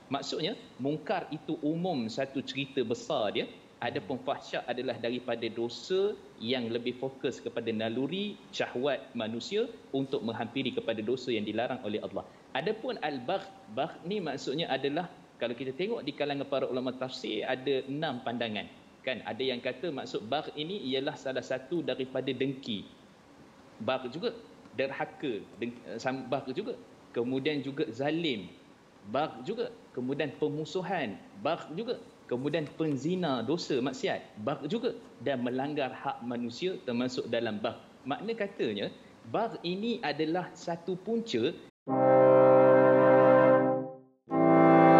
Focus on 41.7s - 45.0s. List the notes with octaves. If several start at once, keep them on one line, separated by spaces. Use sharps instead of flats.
C3 D#3 G3 C4
A2 E3 G3 C4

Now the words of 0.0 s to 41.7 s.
Maksudnya, mungkar itu umum satu cerita besar dia, adapun fahsyah adalah daripada dosa yang lebih fokus kepada naluri syahwat manusia untuk menghampiri kepada dosa yang dilarang oleh Allah. Adapun al-bagh, bagh ni maksudnya adalah kalau kita tengok di kalangan para ulama tafsir ada enam pandangan kan? Ada yang kata maksud bar ini ialah salah satu daripada dengki. Bar juga derhaka eh, bar juga. Kemudian juga zalim. Bar juga kemudian pemusuhan. Bar juga kemudian penzina dosa maksiat. Bar juga dan melanggar hak manusia termasuk dalam bar. Makna katanya bar ini adalah satu punca